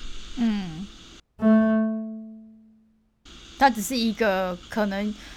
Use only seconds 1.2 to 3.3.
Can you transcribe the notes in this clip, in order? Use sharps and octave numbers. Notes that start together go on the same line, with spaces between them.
A3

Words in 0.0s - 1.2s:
嗯，